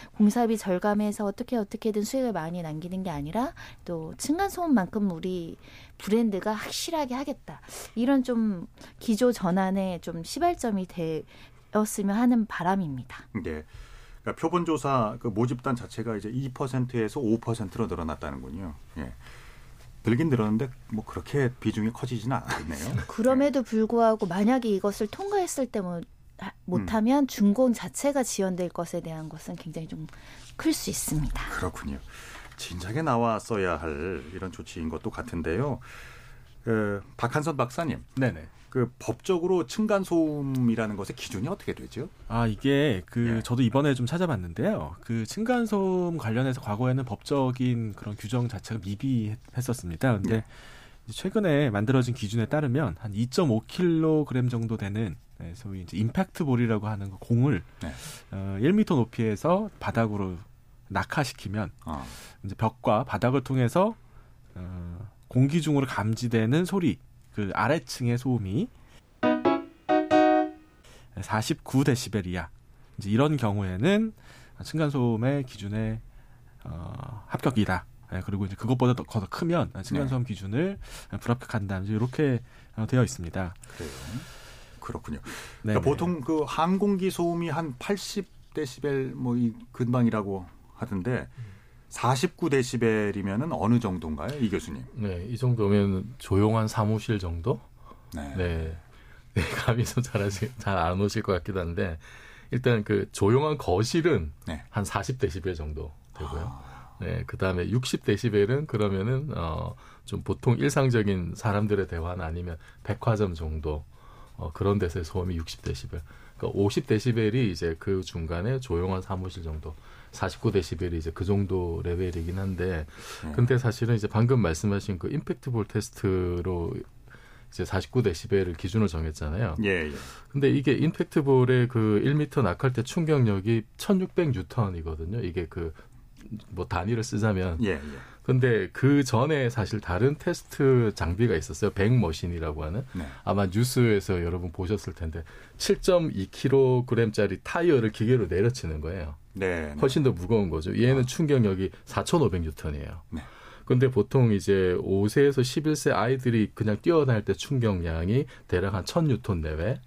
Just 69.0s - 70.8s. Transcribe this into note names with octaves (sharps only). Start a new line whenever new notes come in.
B3 D#4
C#4 E4
D#4 F#4
D#4 F#4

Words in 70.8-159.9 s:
49데시벨 이하 이제 이런 경우에는 층간 소음의 기준에 어, 합격이다. 예, 그리고 이제 그것보다 더, 더 크면 층간 소음 기준을 불합격한다. 이제 이렇게 어, 되어 있습니다. 그래요. 그렇군요. 네, 그러니까 네. 보통 그 항공기 소음이 한 80데시벨 뭐 이 근방이라고 하던데 49데시벨이면은 어느 정도인가요, 이 교수님? 네, 이 정도면 조용한 사무실 정도? 네. 네. 네, 감이 좀 잘하시, 잘 안 오실 것 같기도 한데, 일단 그 조용한 거실은 네. 한 40데시벨 정도 되고요. 네, 그 다음에 60데시벨은 그러면은, 어, 좀 보통 일상적인 사람들의 대화나 아니면 백화점 정도, 어, 그런 데서의 소음이 60데시벨. 그러니까 50데시벨이 이제 그 중간에 조용한 사무실 정도. 49데시벨이 이제 그 정도 레벨이긴 한데, 근데 사실은 이제 방금 말씀하신 그 임팩트 볼 테스트로 이제 49데시벨을 기준으로 정했잖아요. 예, 예. 근데 이게 임팩트 볼의 그 1m 낙할 때 충격력이 1600 뉴턴이거든요. 이게 그 뭐 단위를 쓰자면 예, 예. 근데 그 전에 사실 다른 테스트 장비가 있었어요. 백머신이라고 하는 네. 아마 뉴스에서 여러분 보셨을 텐데 7.2kg짜리 타이어를 기계로 내려치는 거예요. 네. 네. 훨씬 더 무거운 거죠. 얘는 충격력이 4,500뉴턴이에요. 네. 근데 보통 이제 5세에서 11세 아이들이 그냥 뛰어다닐 때 충격량이 대략 한 1000뉴턴 내외.